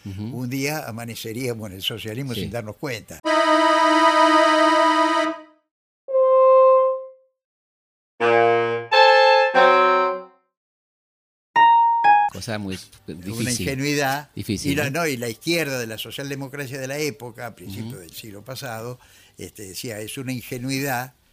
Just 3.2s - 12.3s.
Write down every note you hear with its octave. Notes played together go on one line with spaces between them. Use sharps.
D#4 E4 D#5 B5
C5
A#2
A4 C5 G#5 A5
F#3 C4
A#5
G#5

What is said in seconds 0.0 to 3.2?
un día amaneceríamos en el socialismo Sí. sin darnos cuenta.